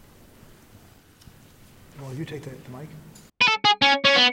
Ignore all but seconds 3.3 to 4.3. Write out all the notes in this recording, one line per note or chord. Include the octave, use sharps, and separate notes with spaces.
B4
A4
G#4
C#4
C#4
B3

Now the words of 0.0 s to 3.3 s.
Well, you take the, the mic.